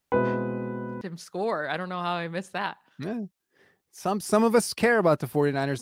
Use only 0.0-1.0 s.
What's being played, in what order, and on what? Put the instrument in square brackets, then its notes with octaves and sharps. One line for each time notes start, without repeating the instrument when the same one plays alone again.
[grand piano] B2 G#3 C4 E4 [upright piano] B4